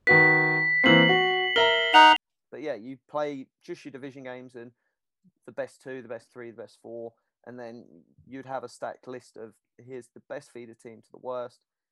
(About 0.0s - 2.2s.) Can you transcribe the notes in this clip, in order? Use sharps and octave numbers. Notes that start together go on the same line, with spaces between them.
D#3 F#4 B4 B6
E3 A#3 C4 C7 F#7
F#4
A#4 E5 A#5 G7
D#4 F#5 F7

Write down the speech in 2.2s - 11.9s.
But yeah, you play just your division games and the best two, the best three, the best four, and then you'd have a stacked list of here's the best feeder team to the worst.